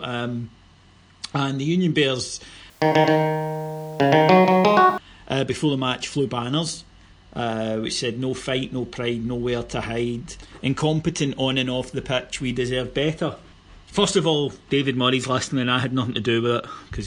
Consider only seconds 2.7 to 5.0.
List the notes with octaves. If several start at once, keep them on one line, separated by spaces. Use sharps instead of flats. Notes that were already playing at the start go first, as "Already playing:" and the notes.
D#3
D#3
D#3
C#3
D#3
F#3
F#3
G#3
F#4